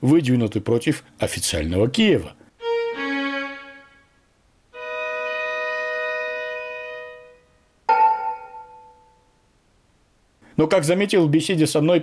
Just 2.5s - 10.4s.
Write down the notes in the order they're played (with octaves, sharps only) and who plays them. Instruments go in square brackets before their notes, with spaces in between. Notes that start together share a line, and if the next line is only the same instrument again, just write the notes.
[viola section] A#4
C#4
[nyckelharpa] B4 D#5
[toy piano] B4 G5 A5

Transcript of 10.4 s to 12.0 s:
Но, как заметил в беседе со мной